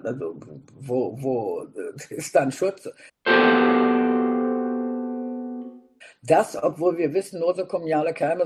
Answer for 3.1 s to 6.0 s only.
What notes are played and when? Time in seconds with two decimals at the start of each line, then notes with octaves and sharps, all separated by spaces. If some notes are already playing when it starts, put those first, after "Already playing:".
3.26 B3 C4 F#4 G4 A4 C5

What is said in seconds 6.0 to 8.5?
Das, obwohl wir wissen, nosokomiale Keime